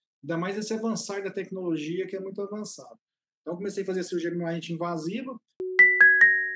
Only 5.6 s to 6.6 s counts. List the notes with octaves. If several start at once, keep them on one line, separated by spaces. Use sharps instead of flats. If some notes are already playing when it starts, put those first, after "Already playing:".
Already playing: F#4
B6
G#6
A#6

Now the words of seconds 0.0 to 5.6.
Ainda mais esse avançar da tecnologia que é muito avançado. Então, comecei a fazer cirurgia minimamente invasiva,